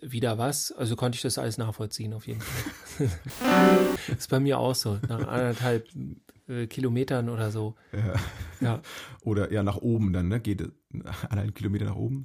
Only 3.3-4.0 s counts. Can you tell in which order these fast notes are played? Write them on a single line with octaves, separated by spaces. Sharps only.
B3 C4 D4 F#3 G3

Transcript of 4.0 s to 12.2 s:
ist bei mir auch so, nach anderthalb äh, Kilometern oder so. Ja. Oder ja, nach oben dann, ne? Geht anderthalb Kilometer nach oben.